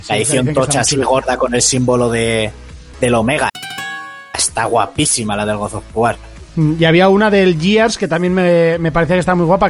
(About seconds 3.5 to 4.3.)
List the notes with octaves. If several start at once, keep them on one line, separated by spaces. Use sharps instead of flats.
F#5
G5
F#5
C#5